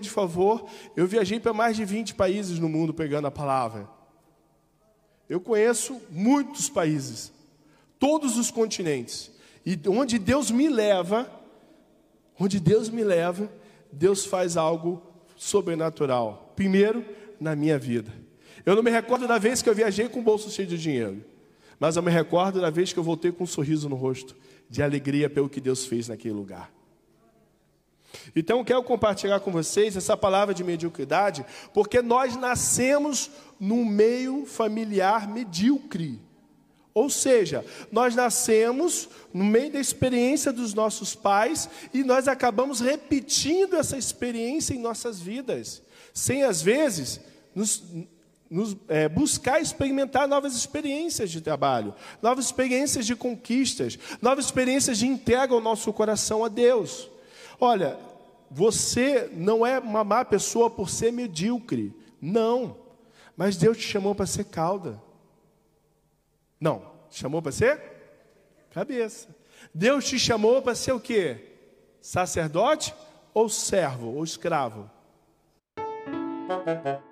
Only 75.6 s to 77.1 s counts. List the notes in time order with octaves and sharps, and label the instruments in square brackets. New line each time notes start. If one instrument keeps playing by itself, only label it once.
[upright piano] A4
C#4
E4
[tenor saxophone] F#3
E3
C#3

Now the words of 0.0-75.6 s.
de favor, eu viajei para mais de 20 países no mundo pregando a palavra. Eu conheço muitos países, todos os continentes. E onde Deus me leva, onde Deus me leva, Deus faz algo sobrenatural. Primeiro, na minha vida. Eu não me recordo da vez que eu viajei com o bolso cheio de dinheiro. Mas eu me recordo da vez que eu voltei com um sorriso no rosto, de alegria pelo que Deus fez naquele lugar. Então quero compartilhar com vocês essa palavra de mediocridade, porque nós nascemos num meio familiar medíocre. Ou seja, nós nascemos no meio da experiência dos nossos pais e nós acabamos repetindo essa experiência em nossas vidas, sem às vezes nos, nos é, buscar experimentar novas experiências de trabalho, novas experiências de conquistas, novas experiências de entrega ao nosso coração a Deus. Olha, você não é uma má pessoa por ser medíocre, não, mas Deus te chamou para ser cauda. Não, chamou para ser cabeça. Deus te chamou para ser o quê? Sacerdote ou servo ou escravo?